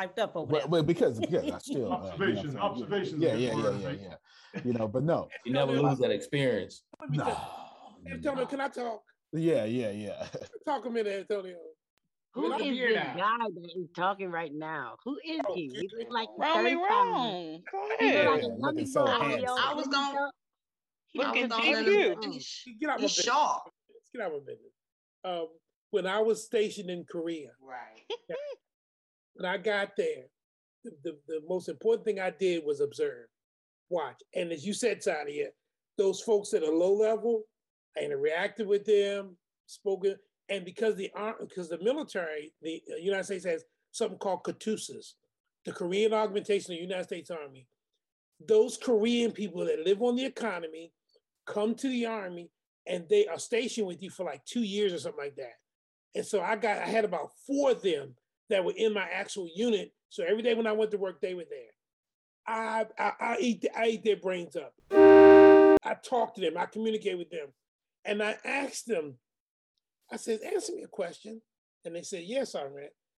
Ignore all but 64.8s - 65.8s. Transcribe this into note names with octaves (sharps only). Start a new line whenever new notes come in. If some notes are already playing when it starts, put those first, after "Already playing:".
D#4 G4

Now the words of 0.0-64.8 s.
hyped up over Well, there. well, because because I still uh, you know Observations, saying? Yeah, yeah, yeah, yeah, yeah. You know, but no. You never lose that experience. No, Antonio, can I talk? Yeah, yeah, yeah. Talk a minute, Antonio. Who With the is beard this out. guy that is talking right now? Who is Oh, he? He looks like Raleigh 35. Wrong. Go He look like a Looking so handsome. I was gonna Looking gonna deep let you. Get out my He's business. sharp. Get out my business. Um, when I was stationed in Korea, Right. when I got there, the, the, the most important thing I did was observe, watch. And as you said, Sadia, those folks at a low level, I interacted with them, spoken, and because the uh, because the military, the uh, United States has something called KATUSAs, the Korean Augmentation of the United States Army. Those Korean people that live on the economy come to the army and they are stationed with you for like two years or something like that. And so I got I had about four of them that were in my actual unit. So every day when I went to work, they were there. I I, I eat I eat their brains up.